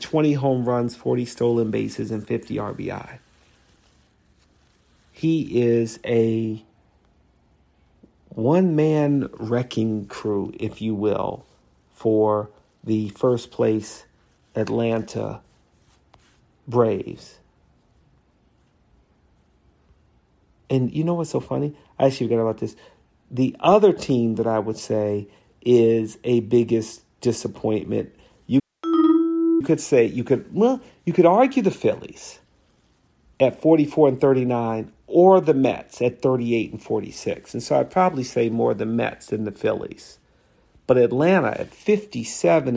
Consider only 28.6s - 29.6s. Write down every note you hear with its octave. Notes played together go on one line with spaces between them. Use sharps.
E4
D#4
E4